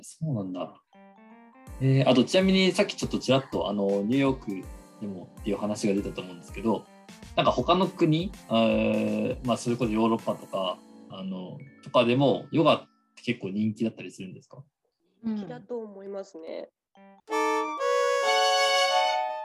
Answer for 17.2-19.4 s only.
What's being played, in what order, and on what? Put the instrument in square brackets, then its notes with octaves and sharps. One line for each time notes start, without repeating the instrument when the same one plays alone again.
[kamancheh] D#4 D6 [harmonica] A4
[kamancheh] B4 [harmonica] C#5
[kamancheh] A4 [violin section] F#5
[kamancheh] D#5 A5